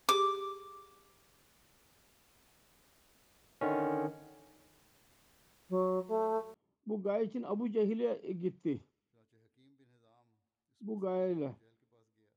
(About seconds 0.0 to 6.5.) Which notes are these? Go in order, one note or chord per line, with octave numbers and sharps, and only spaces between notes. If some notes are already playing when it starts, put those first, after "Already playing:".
G4 G#4 D6
D3 D#3 C#4
F#3
A3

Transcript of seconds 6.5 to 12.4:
bu gaye için Abu Cehil'e gitti. Bu gayeyle.